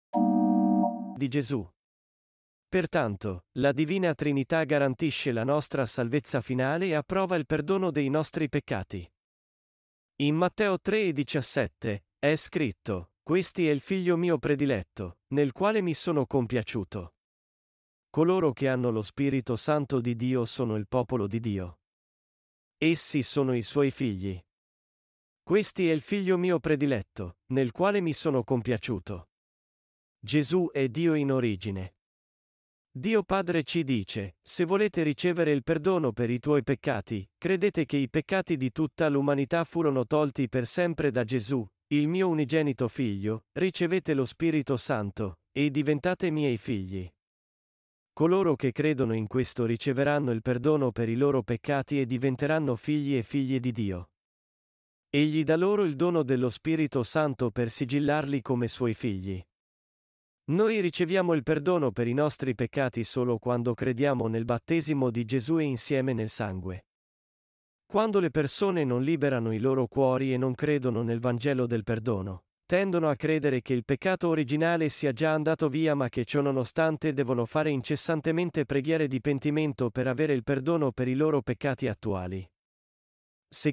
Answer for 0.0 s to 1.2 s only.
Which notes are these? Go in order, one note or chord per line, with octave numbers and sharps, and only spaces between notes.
G3 A#3 B3 D#4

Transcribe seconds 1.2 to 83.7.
di Gesù. Pertanto, la Divina Trinità garantisce la nostra salvezza finale e approva il perdono dei nostri peccati. In Matteo 3,17 è scritto: Questi è il figlio mio prediletto, nel quale mi sono compiaciuto. Coloro che hanno lo Spirito Santo di Dio sono il popolo di Dio. Essi sono i suoi figli. Questi è il figlio mio prediletto, nel quale mi sono compiaciuto. Gesù è Dio in origine. Dio Padre ci dice, se volete ricevere il perdono per i tuoi peccati, credete che i peccati di tutta l'umanità furono tolti per sempre da Gesù, il mio unigenito figlio, ricevete lo Spirito Santo, e diventate miei figli. Coloro che credono in questo riceveranno il perdono per i loro peccati e diventeranno figli e figlie di Dio. Egli dà loro il dono dello Spirito Santo per sigillarli come suoi figli. Noi riceviamo il perdono per i nostri peccati solo quando crediamo nel battesimo di Gesù e insieme nel sangue. Quando le persone non liberano i loro cuori e non credono nel Vangelo del perdono, tendono a credere che il peccato originale sia già andato via ma che ciò nonostante devono fare incessantemente preghiere di pentimento per avere il perdono per i loro peccati attuali. Se